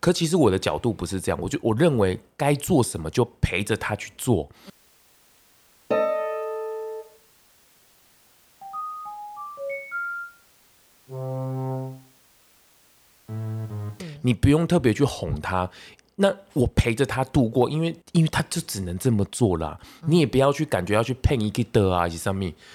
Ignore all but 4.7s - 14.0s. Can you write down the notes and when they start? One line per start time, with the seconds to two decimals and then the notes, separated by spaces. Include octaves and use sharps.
5.90 A4 D#5
8.61 G5
8.73 D#6
9.05 G#5
9.37 D6
9.57 C#5
9.70 C#7
9.91 F6
11.10 C3
13.28 A2
13.70 G#2